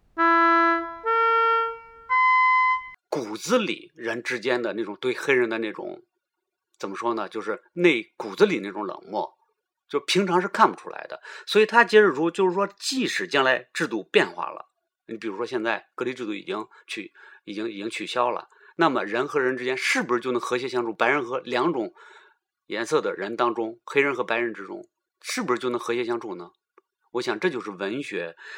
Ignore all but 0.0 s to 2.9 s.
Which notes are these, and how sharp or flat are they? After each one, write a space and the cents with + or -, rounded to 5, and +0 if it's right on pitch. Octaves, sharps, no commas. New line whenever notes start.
E4 +25
A#4 -35
C6 -40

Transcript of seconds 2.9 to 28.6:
骨子里人之间的那种对黑人的那种怎么说呢？就是内骨子里那种冷漠，就平常是看不出来的。所以他揭示出，就是说，即使将来制度变化了，你比如说现在隔离制度已经取，已经已经取消了，那么人和人之间是不是就能和谐相处？白人和两种颜色的人当中，黑人和白人之中，是不是就能和谐相处呢？我想这就是文学